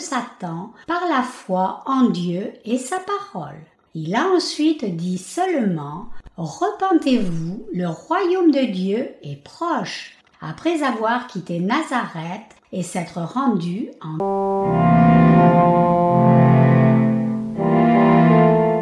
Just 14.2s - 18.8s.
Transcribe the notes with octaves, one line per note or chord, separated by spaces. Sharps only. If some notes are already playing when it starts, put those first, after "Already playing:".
Already playing: G3
D2 C3 E3 A#3 F4
F3
C3 E3 A3
E3 G3 A#3 F4
G3
A3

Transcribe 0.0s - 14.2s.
Satan par la foi en Dieu et sa parole. Il a ensuite dit seulement Repentez-vous, le royaume de Dieu est proche, après avoir quitté Nazareth et s'être rendu en